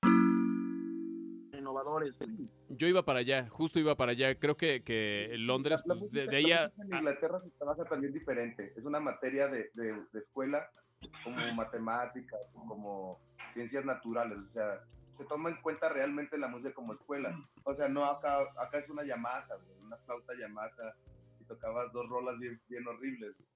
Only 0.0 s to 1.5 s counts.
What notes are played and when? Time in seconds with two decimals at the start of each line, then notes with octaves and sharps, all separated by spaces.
0.03 F#3 A#3 C#4 E4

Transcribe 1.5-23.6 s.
e innovadores. Yo iba para allá, justo iba para allá. Creo que, que Londres, La- la pues, de, de ahí a- En Inglaterra se trabaja también diferente. Es una materia de, de- de escuela como matemáticas, como ciencias naturales. O sea, se toma en cuenta realmente la música como escuela. O sea, no acá, acá es una Yamaha, güey, una flauta Yamaha y tocabas dos rolas bien, bien horribles.